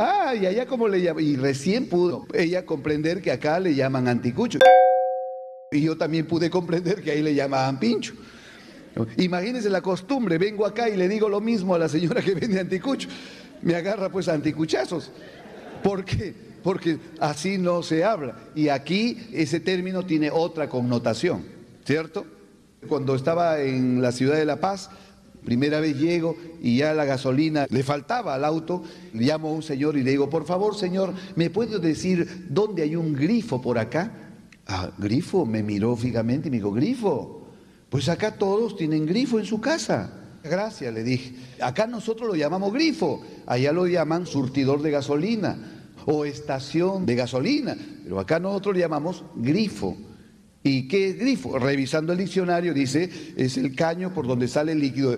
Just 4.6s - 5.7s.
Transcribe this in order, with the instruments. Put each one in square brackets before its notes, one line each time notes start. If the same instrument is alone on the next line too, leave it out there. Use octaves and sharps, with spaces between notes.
[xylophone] C5 F#5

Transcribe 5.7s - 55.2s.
Y yo también pude comprender que ahí le llamaban pincho. Imagínense la costumbre, vengo acá y le digo lo mismo a la señora que vende anticucho. Me agarra pues anticuchazos. ¿Por qué? Porque así no se habla. Y aquí ese término tiene otra connotación, ¿cierto? Cuando estaba en la ciudad de La Paz, primera vez llego y ya la gasolina le faltaba al auto, llamo a un señor y le digo, por favor señor, ¿me puede decir dónde hay un grifo por acá? Ah, grifo, me miró fijamente y me dijo, grifo. Pues acá todos tienen grifo en su casa. Gracias, le dije. Acá nosotros lo llamamos grifo, allá lo llaman surtidor de gasolina o estación de gasolina, pero acá nosotros lo llamamos grifo. ¿Y qué es grifo? Revisando el diccionario dice, es el caño por donde sale el líquido.